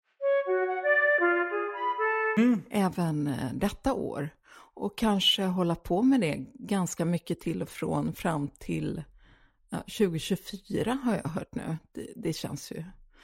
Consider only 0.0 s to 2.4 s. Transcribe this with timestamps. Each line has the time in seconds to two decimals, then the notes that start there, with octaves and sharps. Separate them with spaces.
0.21 C#5
0.45 F#4
0.68 F#5
0.82 D5
1.19 F4
1.50 G#4
1.73 B5
1.99 A4